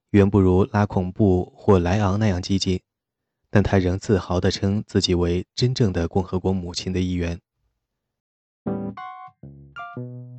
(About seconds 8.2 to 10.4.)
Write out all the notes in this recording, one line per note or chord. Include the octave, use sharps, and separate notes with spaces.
D#2 A2 G3 B3 C#4
F#5 C6 C#6
C#2
F5 D6 F6
B2